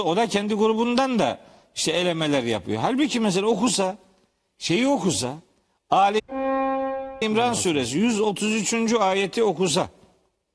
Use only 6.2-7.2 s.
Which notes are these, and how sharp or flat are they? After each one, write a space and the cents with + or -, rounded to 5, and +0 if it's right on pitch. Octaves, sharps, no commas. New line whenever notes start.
C4 +40